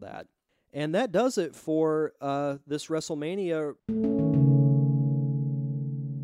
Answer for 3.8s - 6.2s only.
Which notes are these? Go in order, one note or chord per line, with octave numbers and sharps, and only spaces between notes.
A3
C#4
D#3
C#3